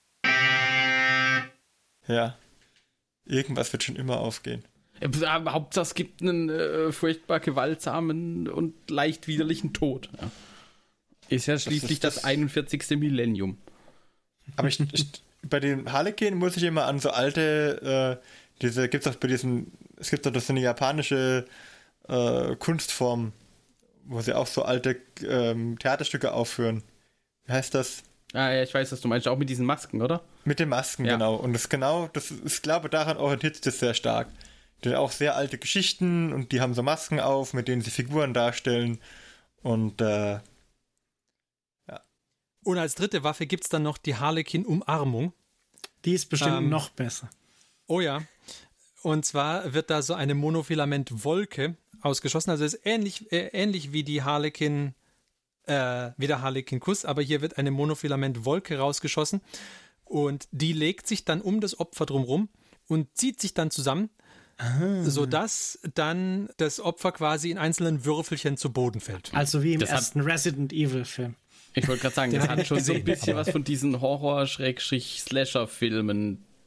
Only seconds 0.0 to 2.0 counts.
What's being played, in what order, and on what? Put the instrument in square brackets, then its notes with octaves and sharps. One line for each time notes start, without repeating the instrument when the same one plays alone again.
[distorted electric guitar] C4 G4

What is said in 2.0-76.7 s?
ja, irgendwas wird schon immer aufgehen. Hauptsache es gibt einen äh, furchtbar gewaltsamen und leicht widerlichen Tod. Ja. Ist ja schließlich ist das, das- 41. Millennium. Aber ich, ich, bei den Harlequin muss ich immer an so alte, äh, diese, gibt's auch bei diesen, es gibt doch so eine japanische äh, Kunstform, wo sie auch so alte ähm, Theaterstücke aufführen. Wie heißt das? Ah, ja, ich weiß, was du meinst. Auch mit diesen Masken, oder? Mit den Masken, Ja. genau. Und das genau, das ist, ich glaube, daran orientiert sich das sehr stark. Die haben auch sehr alte Geschichten und die haben so Masken auf, mit denen sie Figuren darstellen. Und äh, Und als dritte Waffe gibt's dann noch die Harlequin-Umarmung. Die ist bestimmt Ähm, noch besser. Oh ja. Und zwar wird da so eine Monofilament-Wolke ausgeschossen. Also es ist ähnlich, äh, ähnlich wie die Harlequin, äh, wie der Harlequin-Kuss, aber hier wird eine Monofilament-Wolke rausgeschossen und die legt sich dann um das Opfer drumrum und zieht sich dann zusammen, sodass dann das Opfer quasi in einzelnen Würfelchen zu Boden fällt. Also wie im das ersten Resident Evil Film. Ich wollte gerade sagen, das hat schon so ein bisschen was von diesen Horror-Slasher-Filmen